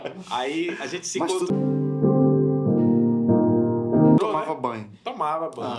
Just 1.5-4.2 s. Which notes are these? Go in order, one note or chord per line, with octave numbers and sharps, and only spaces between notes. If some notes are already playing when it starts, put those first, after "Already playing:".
Already playing: D3 G3 C4 G4
D3 G3 C4 G4
A#2 G3 A#3 D#4
A#2 G3 A#3 D#4
C3 D#3 A#3 D#4 G4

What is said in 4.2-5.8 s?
Tu tomava né? banho? Tomava banho.